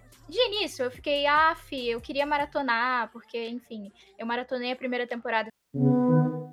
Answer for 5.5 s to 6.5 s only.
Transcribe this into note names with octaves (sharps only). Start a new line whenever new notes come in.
C#3 B3
D#3